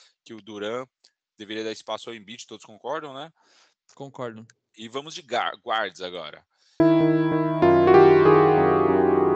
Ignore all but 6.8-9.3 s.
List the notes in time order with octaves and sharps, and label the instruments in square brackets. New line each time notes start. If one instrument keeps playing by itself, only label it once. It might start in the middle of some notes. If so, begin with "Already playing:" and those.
Already playing: [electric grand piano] D#3 E4
D#3
D#3
F#2 F4
F#4
D#3 G4
D#3 G#4
F#2
F#2